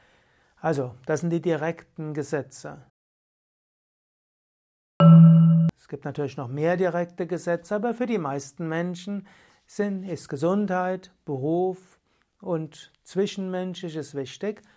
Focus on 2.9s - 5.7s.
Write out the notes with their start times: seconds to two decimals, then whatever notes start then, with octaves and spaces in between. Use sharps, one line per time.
5.00 E3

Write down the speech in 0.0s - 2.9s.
Also, das sind die direkten Gesetze.